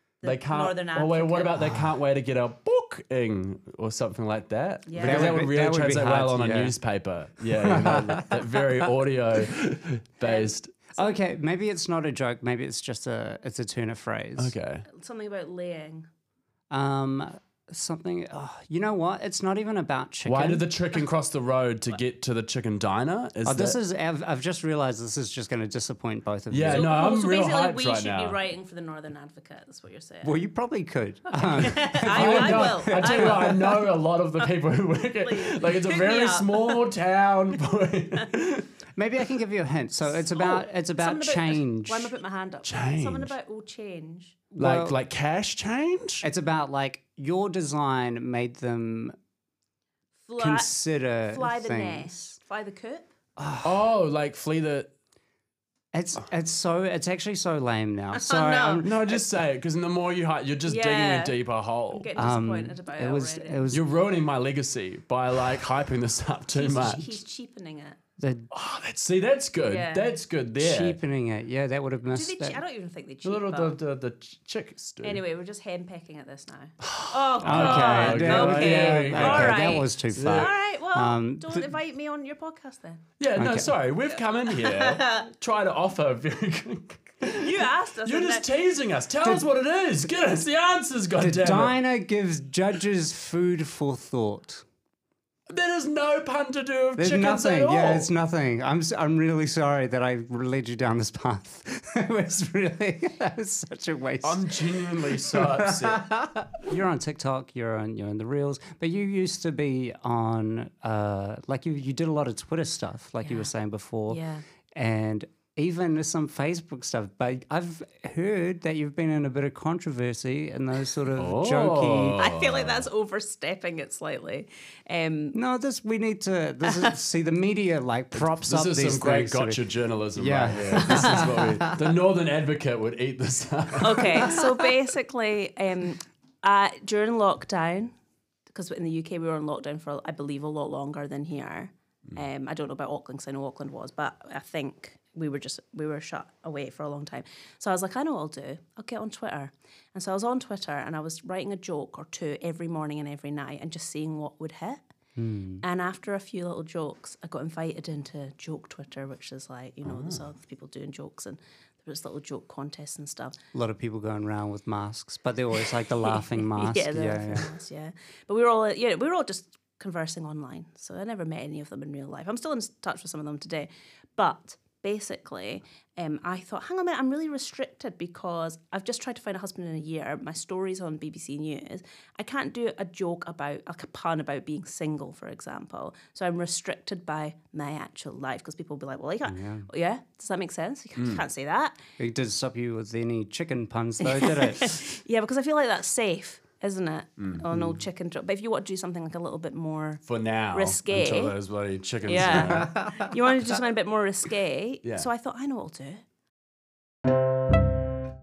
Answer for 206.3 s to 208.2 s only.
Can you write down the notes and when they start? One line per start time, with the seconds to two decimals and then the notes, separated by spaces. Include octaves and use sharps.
207.04 C3 C4
207.49 C#2 G2 E5